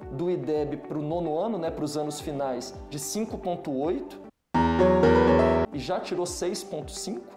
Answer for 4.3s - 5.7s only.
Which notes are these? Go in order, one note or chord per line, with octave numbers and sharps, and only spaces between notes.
E2 A#5
F#3 C#5
E2 A#4
B4
E2 C#5
E5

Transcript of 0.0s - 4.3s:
do IDEB para o nono ano, né, para os anos finais, de 5,8